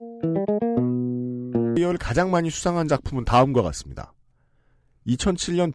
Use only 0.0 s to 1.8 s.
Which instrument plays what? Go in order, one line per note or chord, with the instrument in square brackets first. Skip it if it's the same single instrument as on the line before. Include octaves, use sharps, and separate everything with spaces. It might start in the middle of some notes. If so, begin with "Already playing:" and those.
Already playing: [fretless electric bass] A#3
E3
G3
G#3
A#3
B2
A#2